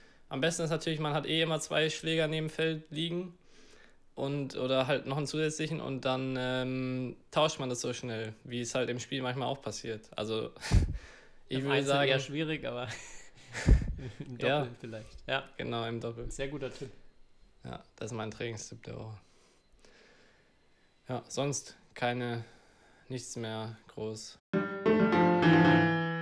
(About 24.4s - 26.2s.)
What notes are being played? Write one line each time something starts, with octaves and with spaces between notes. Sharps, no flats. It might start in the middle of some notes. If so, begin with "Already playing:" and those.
G3
A3
G3
F3
E3
F3
E3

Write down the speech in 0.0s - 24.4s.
am besten ist natürlich, man hat eh immer zwei Schläger neben dem Feld liegen und oder halt noch einen zusätzlichen und dann ähm, tauscht man das so schnell, wie es halt im Spiel manchmal auch passiert. Also ich würde sagen, eher schwierig, aber im Doppel Ja. vielleicht. Ja, genau im Doppel. sehr guter Tipp. Ja, das ist mein Trainingstipp der Woche. Ja, sonst keine, nichts mehr groß.